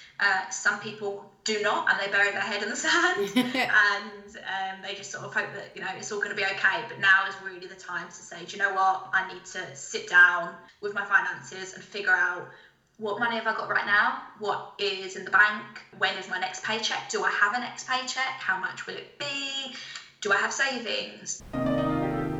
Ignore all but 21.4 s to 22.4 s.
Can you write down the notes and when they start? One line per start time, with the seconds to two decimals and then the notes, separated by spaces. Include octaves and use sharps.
21.53 C3 D#3 A#3 D#5
21.66 D5
21.78 D#4
21.89 F4
22.02 G4
22.10 A4
22.18 G4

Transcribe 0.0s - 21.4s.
Uh, some people do not, and they bury their head in the sand, and um, they just sort of hope that you know it's all going to be okay. But now is really the time to say, do you know what? I need to sit down with my finances and figure out what money have I got right now? What is in the bank? When is my next paycheck? Do I have a next paycheck? How much will it be? Do I have savings?